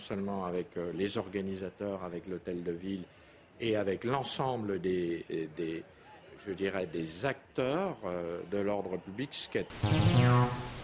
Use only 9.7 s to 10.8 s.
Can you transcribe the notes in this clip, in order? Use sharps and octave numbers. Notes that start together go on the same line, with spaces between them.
G#2
D#3
G#2
F3
B2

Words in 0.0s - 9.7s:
seulement avec euh, les organisateurs, avec l'hôtel de ville et avec l'ensemble des, je dirais, des acteurs euh, de l'ordre public, ce qui est